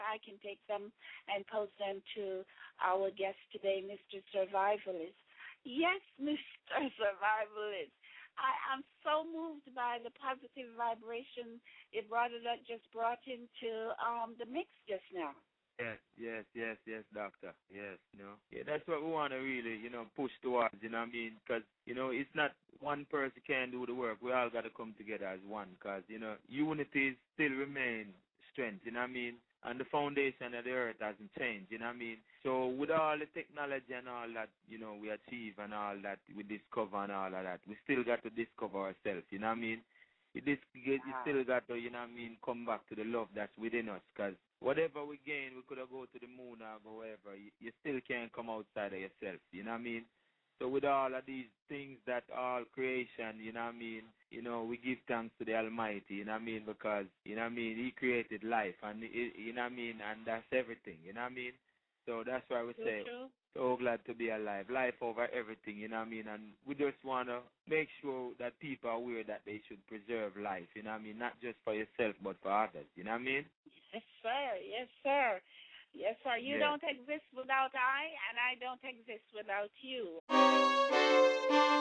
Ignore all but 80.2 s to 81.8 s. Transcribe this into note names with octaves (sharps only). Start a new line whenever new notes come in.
C4 D#4 G4 C#5
D4 F#4 A4 C5
D4 C5